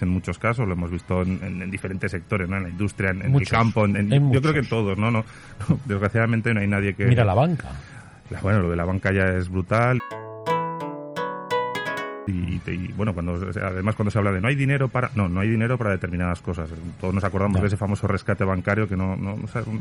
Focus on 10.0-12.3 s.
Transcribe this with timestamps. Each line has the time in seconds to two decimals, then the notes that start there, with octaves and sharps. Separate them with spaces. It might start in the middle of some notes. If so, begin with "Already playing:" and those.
Already playing: B3 C#5
10.11 A2
10.46 E3 B3 E4
10.80 D3
11.16 F#3 B3
11.50 B2 B4
11.75 G#4
11.85 G#3 C#4 E4
11.97 F#4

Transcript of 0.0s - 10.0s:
en muchos casos, lo hemos visto en, diferentes sectores, ¿no? en la industria, en, el campo, en, yo creo que en todos, ¿no? no Desgraciadamente no hay nadie que... Mira la banca bueno, lo de la banca ya es brutal